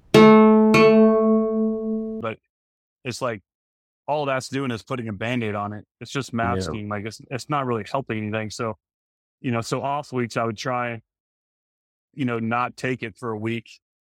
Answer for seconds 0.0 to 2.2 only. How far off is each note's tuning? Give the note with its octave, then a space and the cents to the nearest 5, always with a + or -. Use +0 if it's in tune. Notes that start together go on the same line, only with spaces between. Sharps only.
A3 -20
A3 +5